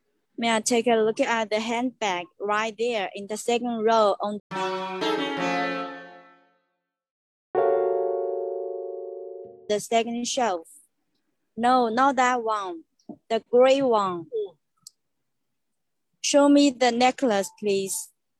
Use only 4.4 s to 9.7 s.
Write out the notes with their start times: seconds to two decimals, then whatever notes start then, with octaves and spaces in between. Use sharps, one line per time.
4.51 F#3 F#4
5.01 D#4 G#4 A4
5.18 C#4
5.37 F3 A3 C#4
7.55 F#4 G4 A4 A#4 C#5 F5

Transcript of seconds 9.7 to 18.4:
the second shelf? No, not that one. The gray one. Show me the necklace, please.